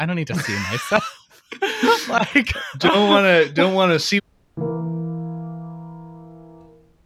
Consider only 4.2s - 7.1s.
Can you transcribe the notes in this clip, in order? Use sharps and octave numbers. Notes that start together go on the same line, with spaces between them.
E3 A#3